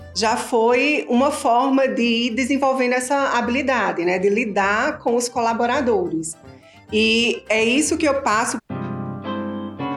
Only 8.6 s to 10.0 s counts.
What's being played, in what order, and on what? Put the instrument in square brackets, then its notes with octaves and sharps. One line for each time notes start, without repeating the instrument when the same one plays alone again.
[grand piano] G2 G3 [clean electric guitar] C3 F3 G#3
[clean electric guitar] G#3 C4 E4 A4 C5
[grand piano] C#3 C#4 [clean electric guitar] A#3 D4 F#4 B4